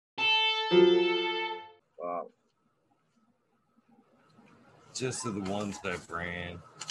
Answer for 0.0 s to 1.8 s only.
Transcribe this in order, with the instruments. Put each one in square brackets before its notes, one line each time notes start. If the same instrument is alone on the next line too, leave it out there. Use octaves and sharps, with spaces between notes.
[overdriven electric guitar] A4
[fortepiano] F3 F#3